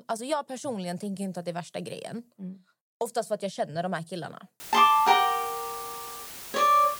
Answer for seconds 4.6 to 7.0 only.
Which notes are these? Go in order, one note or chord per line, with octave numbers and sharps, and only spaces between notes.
A5 C6 D6
G4 A#4 F#5
C#5 D5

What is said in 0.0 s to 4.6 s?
Alltså jag personligen tänker inte att det är värsta grejen. Oftast för att jag känner de här killarna.